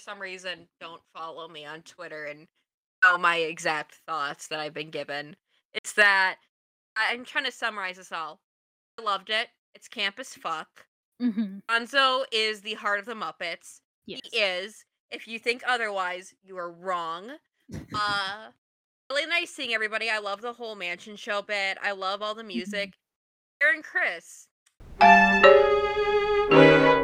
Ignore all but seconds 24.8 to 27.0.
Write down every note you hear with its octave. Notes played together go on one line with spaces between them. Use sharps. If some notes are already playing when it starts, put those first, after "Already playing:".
G3 F5 G#5 A5
G4 G#4 C#5 D5
D#3 C#4 G4 B4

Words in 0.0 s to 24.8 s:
some reason don't follow me on Twitter and know my exact thoughts that I've been given. It's that I'm trying to summarize this all. I loved it. It's camp as fuck. hmm Gonzo is the heart of the Muppets. Yes. He is. If you think otherwise, you are wrong. Uh really nice seeing everybody. I love the whole mansion show bit. I love all the music. Darren Criss.